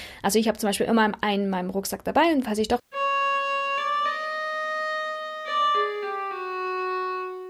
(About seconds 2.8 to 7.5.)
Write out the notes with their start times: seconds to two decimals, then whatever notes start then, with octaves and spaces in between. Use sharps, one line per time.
2.94 C#5
3.78 D5
4.05 D#5
5.46 D5
5.74 G#4
6.02 G4
6.30 F#4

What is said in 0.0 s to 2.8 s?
Also ich habe zum Beispiel immer einen in meinem Rucksack dabei und falls ich doch